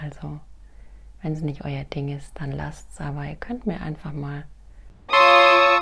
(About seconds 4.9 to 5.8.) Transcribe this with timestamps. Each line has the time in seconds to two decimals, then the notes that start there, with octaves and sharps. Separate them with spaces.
5.13 F4 C#5 A5 C6 C#6 D#6 E6